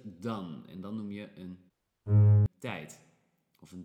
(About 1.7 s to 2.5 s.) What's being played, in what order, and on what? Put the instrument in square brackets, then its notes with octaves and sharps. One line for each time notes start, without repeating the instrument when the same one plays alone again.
[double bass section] G#2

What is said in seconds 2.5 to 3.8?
tijd of een